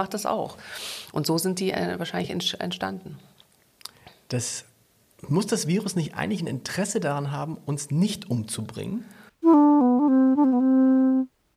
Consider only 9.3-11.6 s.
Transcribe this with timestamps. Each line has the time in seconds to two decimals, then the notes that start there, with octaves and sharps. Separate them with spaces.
9.44 E4
9.54 D4
9.81 B3
9.99 D4
10.08 C4
10.36 D4
10.44 C4
10.53 B3
10.60 C4